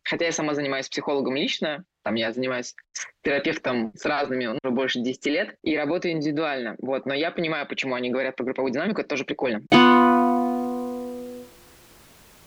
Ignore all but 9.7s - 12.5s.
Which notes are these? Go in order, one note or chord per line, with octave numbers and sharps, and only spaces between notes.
B3 F4 F#5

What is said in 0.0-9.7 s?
Хотя я сама занимаюсь психологом лично, там я занимаюсь терапевтом с разными уже больше 10 лет и работаю индивидуально. Вот. Но я понимаю, почему они говорят про групповую динамику, это тоже прикольно.